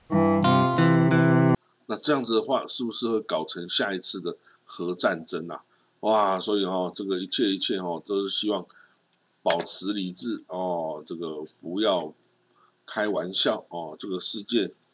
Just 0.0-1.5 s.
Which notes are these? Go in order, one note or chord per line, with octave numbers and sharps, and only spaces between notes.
G2 E3
C3 F4
C3 E3
E3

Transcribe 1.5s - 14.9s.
那这样子的话，是不是会搞成下一次的核战争啊？哇，所以哈，这个一切一切哈，都是希望。保持理智哦，这个不要开玩笑哦，这个世界